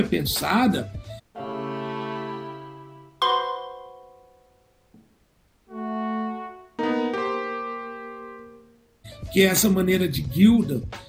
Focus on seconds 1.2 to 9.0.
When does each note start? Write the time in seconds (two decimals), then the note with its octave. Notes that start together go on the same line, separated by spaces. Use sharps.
1.36 C#3 A3 E4 G4 C#5 F5
3.22 F#4 B4 C5 C6
5.70 A3 F#4
6.79 A#3 B3 D#4 A#4
7.14 G4 C5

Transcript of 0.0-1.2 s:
é pensada,